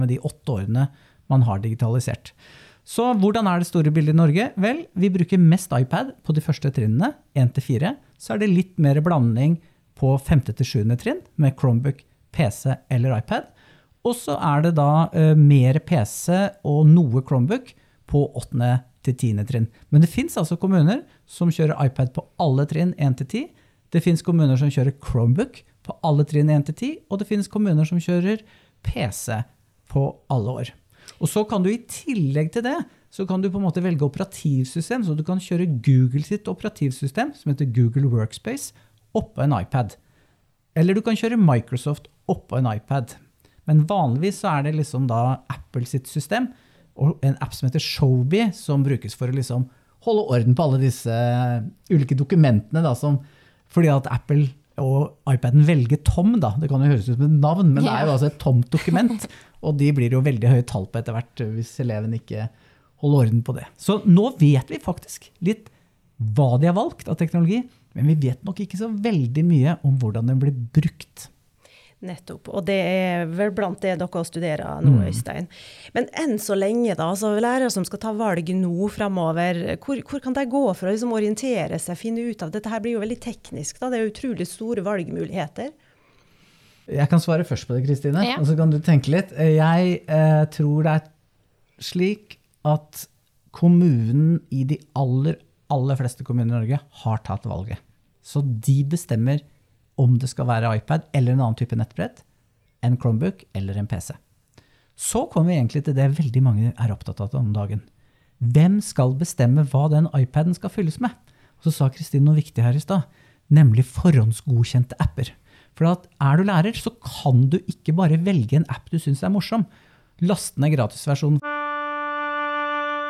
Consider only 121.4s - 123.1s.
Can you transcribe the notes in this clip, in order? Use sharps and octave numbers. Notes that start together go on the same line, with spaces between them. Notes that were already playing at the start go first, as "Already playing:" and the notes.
D4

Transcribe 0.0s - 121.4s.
med de åtte årene man har digitalisert. Så hvordan er det store bildet i Norge? Vel, vi bruker mest iPad på de første trinnene, 1-4. Så er det litt mer blanding på 5.-7. trinn med Chromebook, PC eller iPad. Og så er det da uh, mer PC og noe Chromebook på 8. til 10. trinn. Men det fins altså kommuner som kjører iPad på alle trinn 1-10. Det fins kommuner som kjører Chromebook på alle trinn 1-10, Og det fins kommuner som kjører PC på alle år. Og så kan du i tillegg til det så kan du på en måte velge operativsystem, så du kan kjøre Google sitt operativsystem, som heter Google Workspace, oppå en iPad. Eller du kan kjøre Microsoft oppå en iPad. Men vanligvis så er det liksom da Apple sitt system og en app som heter Showbie, som brukes for å liksom holde orden på alle disse ulike dokumentene. Da, som, fordi at Apple og iPaden velger Tom, da. Det kan jo høres ut som et navn, men det er jo altså et tomt dokument. Og de blir jo veldig høye tall på etter hvert hvis eleven ikke holder orden på det. Så nå vet vi faktisk litt hva de har valgt av teknologi, men vi vet nok ikke så veldig mye om hvordan den blir brukt. Nettopp. Og det er vel blant det dere studerer nå, mm. Øystein. Men enn så lenge, da, altså lærere som skal ta valg nå framover, hvor, hvor, kan de gå for å liksom orientere seg, finne ut av Dette her blir jo veldig teknisk, da. Det er utrolig store valgmuligheter. Jeg kan svare først på det, Kristine, ja. og så kan du tenke litt. Jeg eh, tror det er slik at kommunen i de aller, aller fleste kommuner i Norge har tatt valget. Så de bestemmer om det skal være iPad eller en annen type nettbrett, en Chromebook eller en PC. Så kommer vi egentlig til det veldig mange er opptatt av om dagen. Hvem skal bestemme hva den iPaden skal fylles med? Og så sa Kristin noe viktig her i stad, nemlig forhåndsgodkjente apper. For er du lærer, så kan du ikke bare velge en app du syns er morsom. Laste ned gratisversjonen